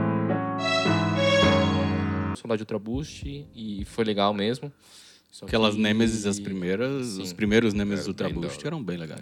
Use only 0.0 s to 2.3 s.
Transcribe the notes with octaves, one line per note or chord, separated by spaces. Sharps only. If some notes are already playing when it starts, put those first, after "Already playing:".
Already playing: A2 E3 G#3 C4
F#3 C#4 F#4
E5 E6
G#2 E3 G#3
C#5 C#6
F#2 D#3 G#3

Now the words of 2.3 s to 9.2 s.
solado de Ultra Boost e foi legal mesmo. Só Aquelas que- Nemesis, as primeiras, Sim. os primeiros Nemesis Era Ultra bem da Boost eram bem legais.